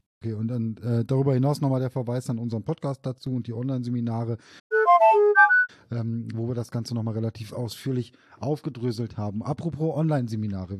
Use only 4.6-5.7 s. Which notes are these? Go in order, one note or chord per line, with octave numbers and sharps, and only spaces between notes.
A4 F#6
F5 C6
E5 A5
G#4
G#5 D6 G6
F#6